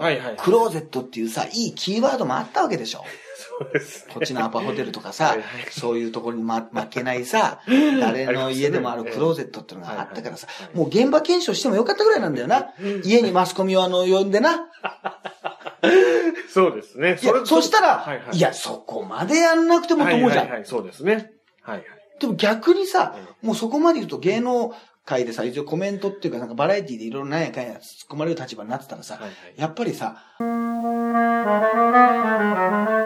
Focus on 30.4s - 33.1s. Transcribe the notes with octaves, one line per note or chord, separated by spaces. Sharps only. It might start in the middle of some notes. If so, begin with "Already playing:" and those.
Already playing: A#3
A#3
A#3
G#3
A3
A#3
B3
A#3
A3
G#3
F#3
G#3
A3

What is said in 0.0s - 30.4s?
はいはいクローゼットっていうさ、いいキーワードもあったわけでしょ。そうですね。こっちのアパホテルとかさはいはい、そういうところに、ま、負けないさ、 誰の家でもあるクローゼットっていうのがあったからさはいは、いもう現場検証してもよかったぐらいなんだよな。家にマスコミをあの、呼んでな。そうですね。いや、そしたら、はいはいいや、そこまでやんなくてもと思うじゃん。はいはいはい、そうですね。はいはい。でも逆にさう、もうそこまで言うと芸能界でさ、一応コメントっていうかなんかバラエティでいろいろ何やかんや突っ込まれる立場になってたらさ、はいはいやっぱりさ、